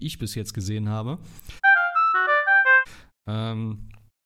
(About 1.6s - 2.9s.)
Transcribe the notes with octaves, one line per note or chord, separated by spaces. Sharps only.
G5
F5
E6
F#4
D5
G5
C5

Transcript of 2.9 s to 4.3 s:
Ähm,